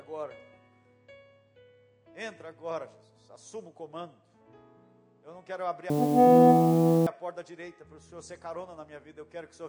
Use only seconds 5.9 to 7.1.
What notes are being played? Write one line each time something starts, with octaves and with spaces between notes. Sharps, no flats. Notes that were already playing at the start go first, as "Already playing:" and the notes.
Already playing: D3
B3
B3
E3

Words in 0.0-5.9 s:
agora. Entra agora, Jesus. Assuma o comando. Eu não quero abrir